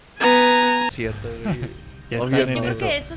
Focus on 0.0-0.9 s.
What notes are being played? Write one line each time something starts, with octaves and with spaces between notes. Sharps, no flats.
B3 B4 G#5 A#5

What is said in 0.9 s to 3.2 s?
cierto. Ya. Yo en creo eso. que eso